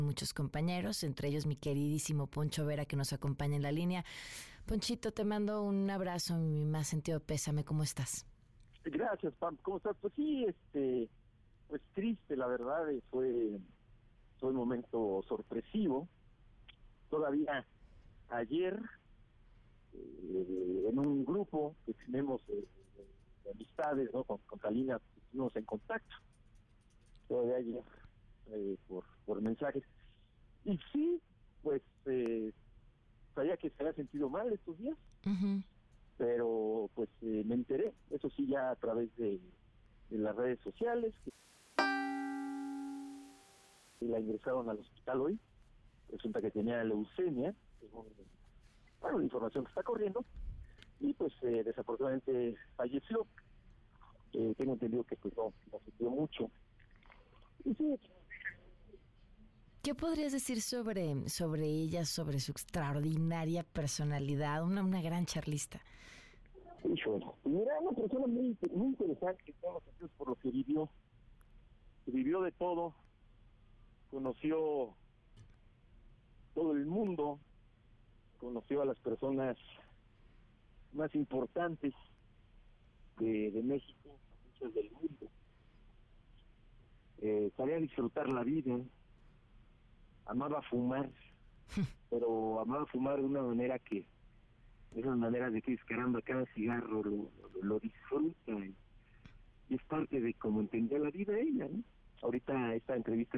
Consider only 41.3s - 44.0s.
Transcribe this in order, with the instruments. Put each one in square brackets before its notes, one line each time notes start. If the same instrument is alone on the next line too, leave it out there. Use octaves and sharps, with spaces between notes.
[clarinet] C#4 [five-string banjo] G4